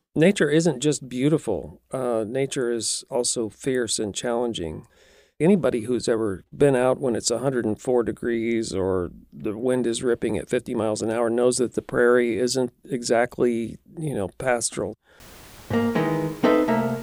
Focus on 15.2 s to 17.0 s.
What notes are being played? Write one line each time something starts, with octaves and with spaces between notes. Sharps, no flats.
G#2 A#3
D#3 E3 G#3
C4 D#4 A4 B4 E5
C2 A3 A#3 E5 A#5